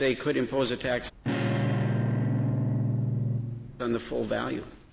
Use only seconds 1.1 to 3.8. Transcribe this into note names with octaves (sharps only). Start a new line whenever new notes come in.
A#2 C#3 G3 C#4 F4